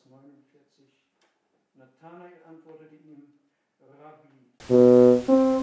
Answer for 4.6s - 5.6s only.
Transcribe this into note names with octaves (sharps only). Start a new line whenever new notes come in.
B2
C4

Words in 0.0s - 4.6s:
49, Nathanael antwortete ihm, Rabbi,